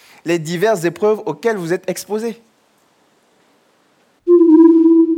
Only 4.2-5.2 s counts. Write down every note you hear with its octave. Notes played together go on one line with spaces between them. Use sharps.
F4
E4
D#4
E4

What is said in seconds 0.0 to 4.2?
les diverses épreuves auxquelles vous êtes exposés.